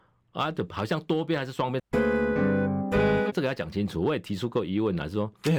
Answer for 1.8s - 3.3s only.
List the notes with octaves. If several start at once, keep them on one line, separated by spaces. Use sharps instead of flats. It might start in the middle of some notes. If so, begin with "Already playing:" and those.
D2 A3 A#3 G#4 B4 C5
G2 D3 G3 C4 D4
G#1 G2 G#3 B4